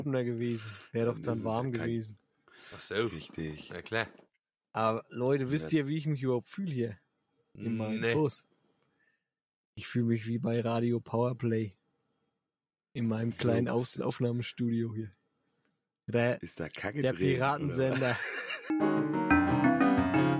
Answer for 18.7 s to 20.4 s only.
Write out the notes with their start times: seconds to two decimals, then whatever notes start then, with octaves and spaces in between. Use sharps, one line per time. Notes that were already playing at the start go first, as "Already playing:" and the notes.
Already playing: D#4
18.80 D#3 G#3 C#4 F#4
18.97 D3
19.13 F#3 A#3
19.30 F2 D4
19.47 C3 D#3 G3
19.64 E3 C4
19.81 G3 B3 C#4
19.97 F#2
20.14 C#3 F3 D#4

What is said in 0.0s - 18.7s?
Opener gewesen. Wäre doch Das dann warm ja kein- gewesen. Ach so. Richtig. Na klar. Aber Leute, wisst Ja. ihr, wie ich mich überhaupt fühle hier in meinem Nee. Bus? Ich fühle mich wie bei Radio Powerplay. In meinem kleinen Aus Aufnahmestudio hier. Der, Ist da Kacke der drin, Piratensender.